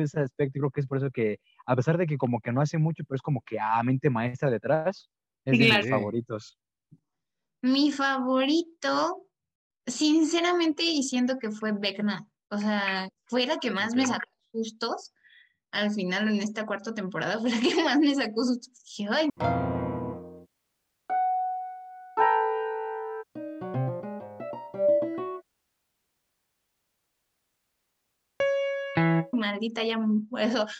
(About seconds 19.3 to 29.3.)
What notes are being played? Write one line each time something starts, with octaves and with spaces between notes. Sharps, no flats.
F2 G#2 B2 D#3 E3 F5
F#5
A4 B4 G5 A#5
D#4
F#3
C3
F3
G#3
G#2
E5
A#5
G3
E4
E4
F#4
C#5
E3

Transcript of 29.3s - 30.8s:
maldita, ya, eso,